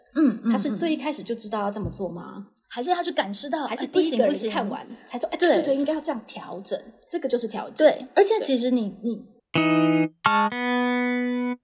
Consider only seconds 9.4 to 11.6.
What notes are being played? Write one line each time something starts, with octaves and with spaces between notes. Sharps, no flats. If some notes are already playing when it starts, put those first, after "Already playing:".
E3 D#4
G#3 A5 C#6 F6
B3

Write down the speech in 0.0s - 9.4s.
嗯，嗯他是嗯最一开始就知道要这么做吗？还是他去感知到，还是第一个人行不行，看完才说，哎，对对对对，应该要这样调整，这个就是调整。对，而且其实你你